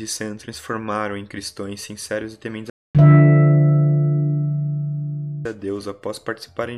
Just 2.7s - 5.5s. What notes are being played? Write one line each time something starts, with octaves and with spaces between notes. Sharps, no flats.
D3 F3 E5